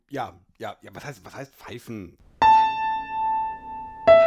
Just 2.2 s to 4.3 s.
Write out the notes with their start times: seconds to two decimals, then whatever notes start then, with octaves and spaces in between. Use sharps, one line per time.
2.42 A5
4.07 E5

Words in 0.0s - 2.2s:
Ja, ja, ja, was heißt, was heißt pfeifen?